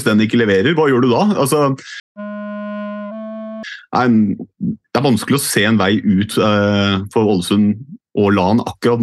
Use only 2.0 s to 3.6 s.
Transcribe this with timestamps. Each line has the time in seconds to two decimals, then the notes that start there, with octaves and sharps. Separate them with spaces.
2.18 G#3
3.11 A3